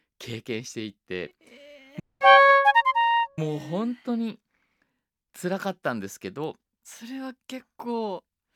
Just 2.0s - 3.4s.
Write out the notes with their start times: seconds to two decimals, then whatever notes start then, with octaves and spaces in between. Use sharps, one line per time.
2.23 C#5 G5
2.65 G#5
2.75 A#5
2.85 C6
2.95 A#5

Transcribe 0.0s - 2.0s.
経験していってえー。